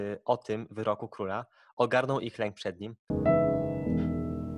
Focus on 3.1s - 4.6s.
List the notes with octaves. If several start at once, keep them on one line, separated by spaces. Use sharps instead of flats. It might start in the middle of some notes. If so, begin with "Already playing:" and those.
Already playing: F#1 E2 D#3 G#3 B3
F#1 E2 D#3 G#3 B3 E5
E1 E2 D#3 G#3